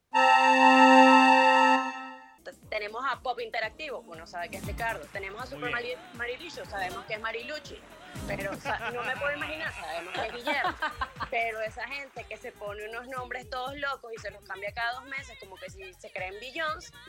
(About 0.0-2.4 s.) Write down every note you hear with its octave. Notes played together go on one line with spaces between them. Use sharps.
C4 A5 A#5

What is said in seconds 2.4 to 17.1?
Tenemos a Pop Interactivo, uno sabe que es Ricardo. Tenemos a Super. Mari- Marilucho, sabemos que es Mariluchi. Pero o sea, no me puedo imaginar, sabemos que es Guillermo. Pero esa gente que se pone unos nombres todos locos y se los cambia cada dos meses, como que si se creen billions,